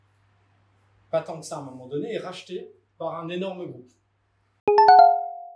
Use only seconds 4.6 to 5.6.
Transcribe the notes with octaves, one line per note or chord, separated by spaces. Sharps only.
G#4
A5
F#5
F5